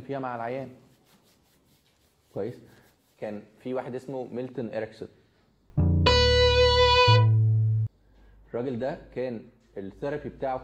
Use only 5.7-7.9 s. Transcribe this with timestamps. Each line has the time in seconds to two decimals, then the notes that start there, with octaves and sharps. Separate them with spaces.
5.78 F2 D3
6.07 D1 B4
7.08 A2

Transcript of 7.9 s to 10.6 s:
الراجل ده كان ال therapy بتاعه